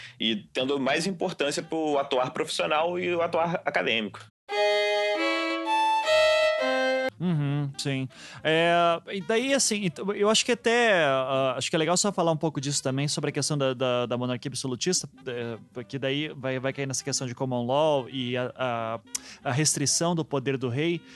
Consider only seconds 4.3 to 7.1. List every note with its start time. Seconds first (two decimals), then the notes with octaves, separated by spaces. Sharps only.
4.50 G#4 D#5
5.17 E4 C#5
5.66 A5
6.04 D#5 E5
6.59 C4 C5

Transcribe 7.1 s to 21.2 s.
Uhum, sim. É, e daí, assim, então, eu acho que até. Uh, acho que é legal só falar um pouco disso também, sobre a questão da, da, da monarquia absolutista, é, porque daí vai, vai cair nessa questão de common law e a, a, a restrição do poder do rei